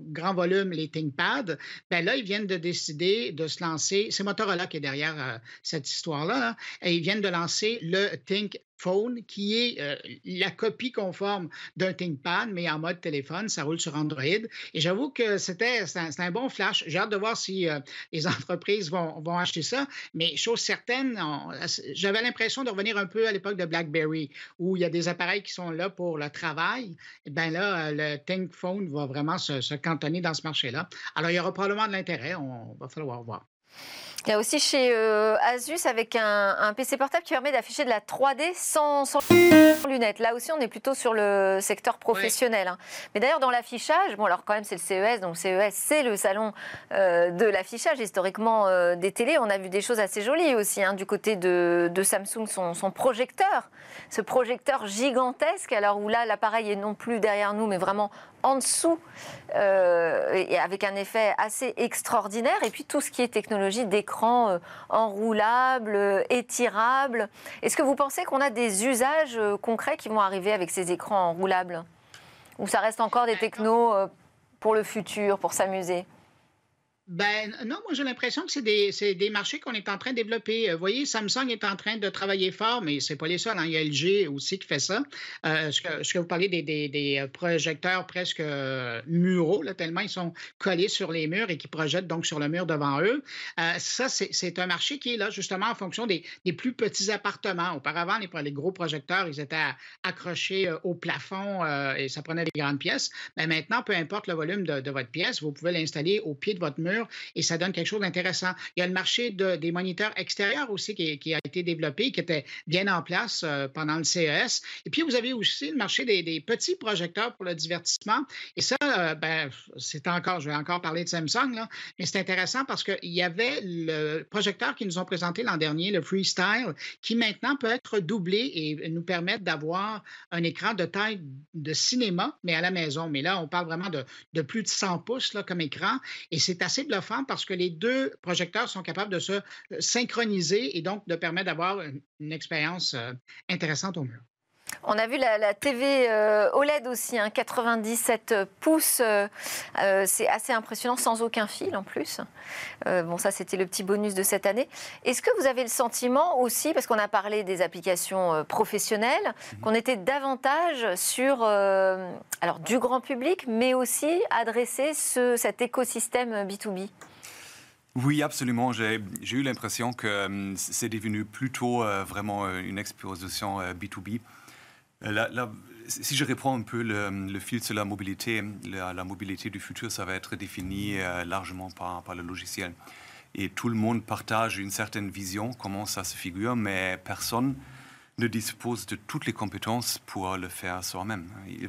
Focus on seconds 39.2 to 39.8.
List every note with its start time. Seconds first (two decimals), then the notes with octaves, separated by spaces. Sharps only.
39.30 F4
39.51 D#4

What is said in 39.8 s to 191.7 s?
lunettes. Là aussi, on est plutôt sur le secteur professionnel. Hein. Mais d'ailleurs, dans l'affichage, bon, alors quand même, c'est le CES, donc CES, c'est le salon euh, de l'affichage historiquement euh, des télés. On a vu des choses assez jolies aussi hein, du côté de, de Samsung, son, son, projecteur, ce projecteur gigantesque. Alors où là, l'appareil est non plus derrière nous, mais vraiment en dessous, et avec un effet assez extraordinaire. Et puis tout ce qui est technologie d'écran enroulable, étirable. Est-ce que vous pensez qu'on a des usages euh, concrets qui vont arriver avec ces écrans enroulables? Ou ça reste encore des technos euh, pour le futur, pour s'amuser? Ben non, moi j'ai l'impression que c'est des, des, marchés qu'on est en train de développer. Euh, vous voyez, Samsung est en train de travailler fort, mais c'est pas les seuls. Hein. Il y a LG aussi qui fait ça. Euh, ce, que, vous parlez des, des, euh, projecteurs presque euh, muraux, là, tellement ils sont collés sur les murs et qui projettent donc sur le mur devant eux. Euh, ça, c'est un marché qui est là justement en fonction des, des plus petits appartements. Auparavant, les, les, gros projecteurs, ils étaient accrochés au plafond et ça prenait des grandes pièces. Mais maintenant, peu importe le volume de votre pièce, vous pouvez l'installer au pied de votre mur et ça donne quelque chose d'intéressant. Il y a le marché des moniteurs extérieurs aussi qui, a été développé, qui était bien en place euh, pendant le CES. Et puis, vous avez aussi le marché des, petits projecteurs pour le divertissement. Et ça, euh, ben, c'est encore, je vais encore parler de Samsung, mais c'est intéressant parce qu'il y avait le projecteur qu'ils nous ont présenté l'an dernier, le Freestyle, qui maintenant peut être doublé et nous permettre d'avoir un écran de taille de cinéma, mais à la maison. Mais là, on parle vraiment de, plus de 100 pouces comme écran. Et c'est assez bluffant parce que les deux projecteurs sont capables de se euh, synchroniser et donc de permettre d'avoir une, expérience euh, intéressante au mur. On a vu la, TV euh, OLED aussi, 97 hein, pouces. c'est assez impressionnant, sans aucun fil en plus. bon, ça, c'était le petit bonus de cette année. Est-ce que vous avez le sentiment aussi, parce qu'on a parlé des applications professionnelles, mhm. qu'on était davantage sur alors, du grand public, mais aussi adresser ce, cet écosystème B2B oui, absolument. J'ai eu l'impression que euh, c'est devenu plutôt euh, vraiment euh, une exposition B2B. Si je reprends un peu le, fil sur la mobilité, la, mobilité du futur, ça va être défini largement par, par, le logiciel. Et tout le monde partage une certaine vision, comment ça se figure, mais personne ne dispose de toutes les compétences pour le faire soi-même. Il